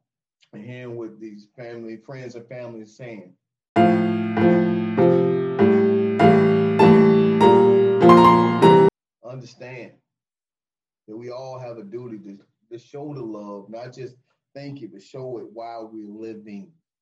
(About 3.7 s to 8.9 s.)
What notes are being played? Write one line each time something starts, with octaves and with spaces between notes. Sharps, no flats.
A2 F3 F5
A2 F3
C3 F3
A2 G3
A2 E3 G3 F5
A2 E3 G3 A5
A#2 G3 A#5
A#2 F3
C6
A#5
C6
C3 E3 G3 A#5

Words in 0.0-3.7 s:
and hearing what these family, friends and families saying,